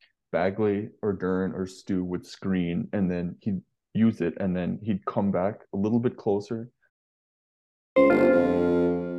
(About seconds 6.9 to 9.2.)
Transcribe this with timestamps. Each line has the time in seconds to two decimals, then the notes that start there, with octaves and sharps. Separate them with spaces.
7.96 C#2 C5
8.10 G1 F4
8.33 F2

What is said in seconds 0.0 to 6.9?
Bagley or Duren or Stu would screen and then he'd use it and then he'd come back a little bit closer